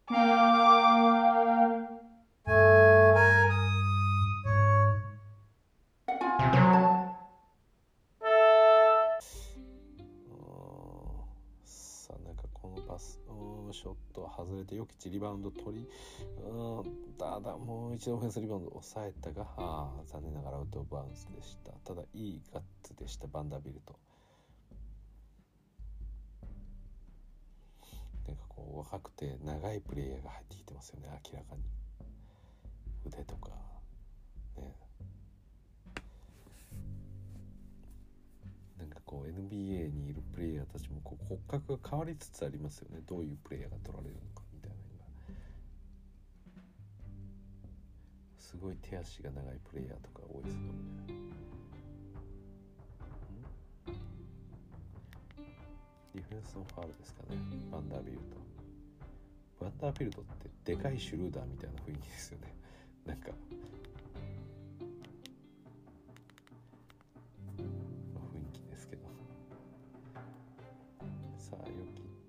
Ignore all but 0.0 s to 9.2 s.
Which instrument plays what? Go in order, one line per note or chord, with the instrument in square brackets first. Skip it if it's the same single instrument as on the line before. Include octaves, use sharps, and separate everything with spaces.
[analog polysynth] A#3 F5 G5 [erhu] D6
[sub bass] G2 [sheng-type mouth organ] A3 G#5
[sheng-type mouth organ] A#4 G#5
D#6
[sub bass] G#2 [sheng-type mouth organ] C#5
[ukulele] F#5
F4 G#5
[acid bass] C3
[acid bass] F#3 [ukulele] C5
[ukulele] A5
[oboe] A4 [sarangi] E5